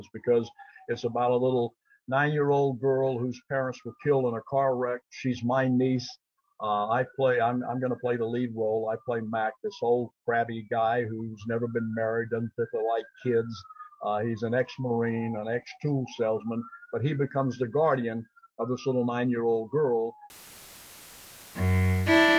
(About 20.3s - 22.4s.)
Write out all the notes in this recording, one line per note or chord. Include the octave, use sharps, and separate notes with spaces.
F#2
D4 E4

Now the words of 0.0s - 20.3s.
is because it's about a little nine-year-old girl whose parents were killed in a car wreck. She's my niece. Uh, I play. I'm I'm going to play the lead role. I play Mac, this old crabby guy who's never been married, doesn't particularly like kids. Uh, he's an ex-marine, an ex-tool salesman, but he becomes the guardian of this little nine year old girl.